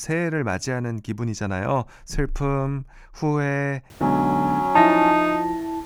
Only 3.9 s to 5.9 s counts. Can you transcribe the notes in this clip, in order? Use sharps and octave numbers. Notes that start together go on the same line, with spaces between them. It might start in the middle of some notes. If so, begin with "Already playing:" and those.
B1 D3 F#3 G#3 C#4
F3 D#4 E4 A5 A#6